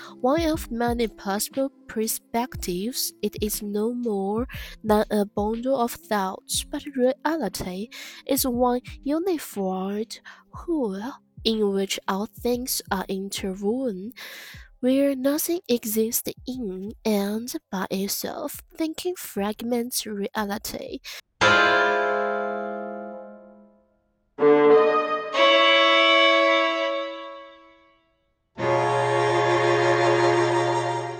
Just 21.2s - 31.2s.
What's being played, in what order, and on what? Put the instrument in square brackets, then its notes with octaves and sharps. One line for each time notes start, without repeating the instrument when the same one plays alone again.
[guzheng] G#3 E4 F4 C5 D5
[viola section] D3
D#5
[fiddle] E4 C#5
[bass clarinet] B2 [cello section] F4 G#4 C#5 [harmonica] G4 F5 A#5